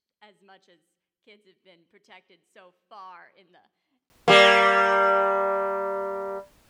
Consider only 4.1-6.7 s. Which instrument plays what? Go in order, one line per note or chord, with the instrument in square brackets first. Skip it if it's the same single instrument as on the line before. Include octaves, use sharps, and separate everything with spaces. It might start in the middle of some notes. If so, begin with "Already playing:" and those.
[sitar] G3 A#3